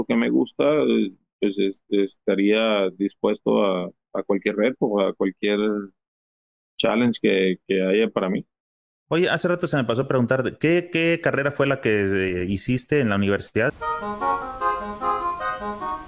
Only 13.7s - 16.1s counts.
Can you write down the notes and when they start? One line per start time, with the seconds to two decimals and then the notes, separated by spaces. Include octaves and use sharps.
13.81 A#4 D#5
14.01 G#3
14.20 C#4 F#4 A#4
14.41 C4
14.60 F4 G#4 C5
14.80 G#3
15.00 C4 F4 G#4
15.20 F4
15.40 C5 D#5 F#5
15.60 G#3
15.80 D#4 F#4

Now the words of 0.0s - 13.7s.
que me gusta, pues estaría dispuesto a, a, cualquier reto, a cualquier challenge que, que, haya para mí. Oye, hace rato se me pasó a preguntar, ¿qué, qué carrera fue la que eh, hiciste en la universidad